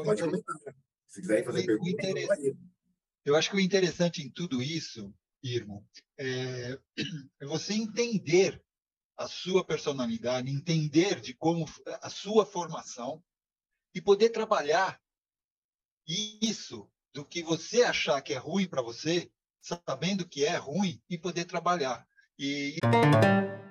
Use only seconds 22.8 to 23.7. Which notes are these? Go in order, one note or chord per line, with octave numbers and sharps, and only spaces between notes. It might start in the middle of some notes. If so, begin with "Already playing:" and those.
A#2
A#3
D3
A2
G3